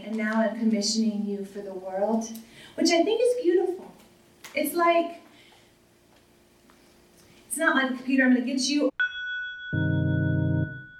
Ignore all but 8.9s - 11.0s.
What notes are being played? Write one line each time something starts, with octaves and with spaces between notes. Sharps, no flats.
F#6
G2 C3 D#3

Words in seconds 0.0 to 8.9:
and now I'm commissioning you for the world, which I think is beautiful. It's like, it's not like, Peter, I'm going to get you